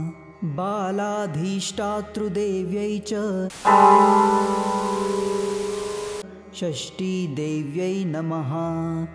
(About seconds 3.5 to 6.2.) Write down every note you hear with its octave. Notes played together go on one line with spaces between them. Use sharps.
G3 G#3 A4 B4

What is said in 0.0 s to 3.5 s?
बालाधीष्टातृदेव्यै च